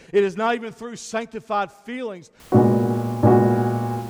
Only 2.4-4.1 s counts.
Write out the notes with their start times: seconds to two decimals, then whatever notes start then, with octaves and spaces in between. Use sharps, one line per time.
2.52 A#2 G#3 B3 F#4
3.23 A#2 G#3 B3 F#4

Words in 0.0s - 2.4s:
It is not even through sanctified feelings.